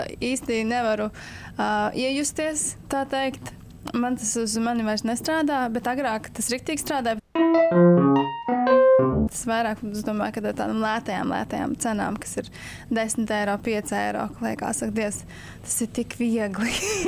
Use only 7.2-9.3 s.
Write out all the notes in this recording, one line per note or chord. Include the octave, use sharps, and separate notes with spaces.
E4
E5
F3
C#3
A#5
B3
C5
C3
D2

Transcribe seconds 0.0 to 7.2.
īsti nevaru uh, iejusties, tā teikt. Man tas uz mani vairs nestrādā, bet agrāk tas rīktīgi strādāja.